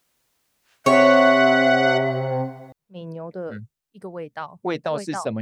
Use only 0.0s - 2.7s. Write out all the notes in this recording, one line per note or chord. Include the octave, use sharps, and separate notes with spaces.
C3 C#5 E5 F#5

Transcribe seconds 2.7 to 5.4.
美牛的。一个味道，味道是什么？